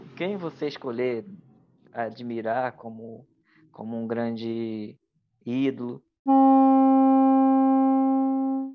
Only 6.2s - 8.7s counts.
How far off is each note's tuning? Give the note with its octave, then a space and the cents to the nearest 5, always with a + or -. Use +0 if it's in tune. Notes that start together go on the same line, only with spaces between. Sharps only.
C4 +35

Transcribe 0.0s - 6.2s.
Quem você escolher admirar como, como um grande ídolo,